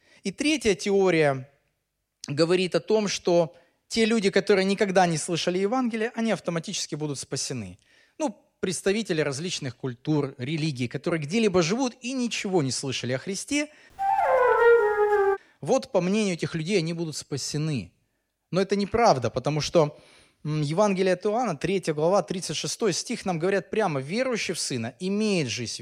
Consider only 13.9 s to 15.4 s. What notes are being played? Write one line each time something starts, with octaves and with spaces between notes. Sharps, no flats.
G5
A5
F5
C#5
C5
B4
A4
A#4
G#4
G#4
G4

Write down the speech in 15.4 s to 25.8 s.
вот по мнению этих людей они будут спасены. Но это неправда, потому что Евангелие от Иоанна, 3 глава, 36 стих нам говорят прямо, верующий в Сына имеет жизнь